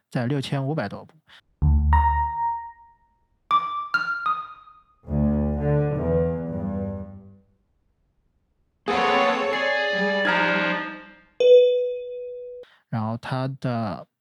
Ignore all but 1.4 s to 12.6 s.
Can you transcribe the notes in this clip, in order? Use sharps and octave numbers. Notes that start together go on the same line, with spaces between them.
D2
A#5
D6
F6
D#6
D2
D3
E2
G2
A#3 C4 G#4 A4 B4 C#5 F#5
G#4 D5 C7
G3
F3 D#4 D5 A#5 F6 G#6
B4